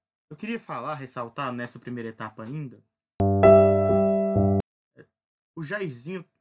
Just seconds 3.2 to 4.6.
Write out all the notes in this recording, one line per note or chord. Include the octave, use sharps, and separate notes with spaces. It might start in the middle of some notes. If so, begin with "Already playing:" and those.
Already playing: G2
G3 E5
G3
G2